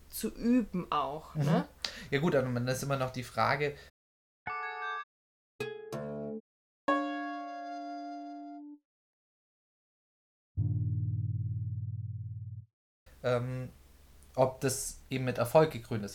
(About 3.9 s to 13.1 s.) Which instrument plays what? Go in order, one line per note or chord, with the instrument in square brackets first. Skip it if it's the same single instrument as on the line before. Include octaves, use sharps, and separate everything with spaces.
[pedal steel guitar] G#4 A4 F#5 [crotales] D6 C#7
[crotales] G#6
G6
[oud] G#4
D2
[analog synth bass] D4 [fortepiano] C#5 [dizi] F5
[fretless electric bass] G2 A#2 D#3 D4